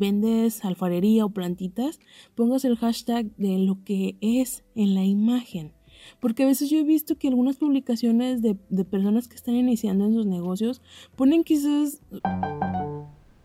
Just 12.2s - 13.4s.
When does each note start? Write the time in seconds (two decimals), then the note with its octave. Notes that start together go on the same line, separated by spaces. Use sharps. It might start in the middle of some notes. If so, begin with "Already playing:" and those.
12.25 F#2 G5
12.43 D3 G5
12.61 F#2 G5
12.74 F#5
12.80 D3